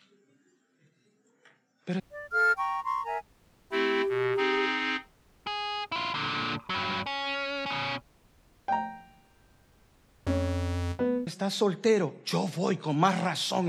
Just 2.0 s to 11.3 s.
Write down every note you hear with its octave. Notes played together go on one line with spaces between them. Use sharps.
D5
A4 F5 F6
G5 A#5 C#6
A#5 C6 C#6
A#4 E5 G#5 A#5
A3 C4 E4 G4
B2
C4 D#4 G#4
G#4
E4 F4
A#2 D3
G2 F#3
C#4
B2 C#4
G5 A#5
F2 C#4
B3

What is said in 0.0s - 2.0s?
Pero